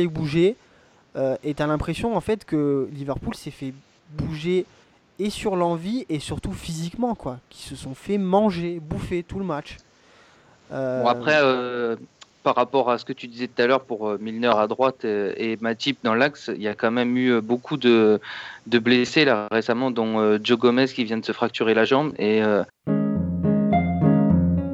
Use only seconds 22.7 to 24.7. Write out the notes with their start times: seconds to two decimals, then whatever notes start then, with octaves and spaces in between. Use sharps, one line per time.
22.87 D#3 G#3 C#4
23.15 F2
23.43 D#3 G#3 C#4
23.72 F2 F5
24.01 D#3 G#3 C#4
24.30 F2
24.58 C#4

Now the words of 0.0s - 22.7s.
les bouger. Euh, et tu as l'impression, en fait, que Liverpool s'est fait bouger et sur l'envie et surtout physiquement, quoi. Qui se sont fait manger, bouffer tout le match. Bon, après, euh, par rapport à ce que tu disais tout à l'heure pour euh, Milner à droite euh, et Matip dans l'axe, il y a quand même eu euh, beaucoup de, blessés là récemment, dont Joe Gomez qui vient de se fracturer la jambe et